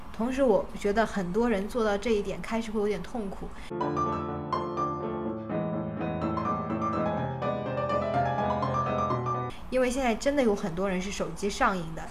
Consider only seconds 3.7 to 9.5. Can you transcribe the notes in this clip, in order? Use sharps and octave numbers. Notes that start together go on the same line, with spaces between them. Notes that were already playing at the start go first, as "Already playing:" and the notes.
Already playing: D3 F3 A3
D3 B5
D6
F3 A3
E6
D3
F3 A3 C6
D3 D6
F3 A3
A2
E3 G#3 B3
A2
E3 G#3 B3
A2 E6
C6
E3 G#3 B3 D6
A2 E6
D6
E3 G#3 B3 E6
G#5
C3 G#5
G#3 B3 D5
C3 C5
D5
G#3 B3 D5
E5
C3 F5
G#5
G#3 B3 G#5
B5
C3 C6
D6
G#3 B3 E6
D6
B2 C6
D6
B3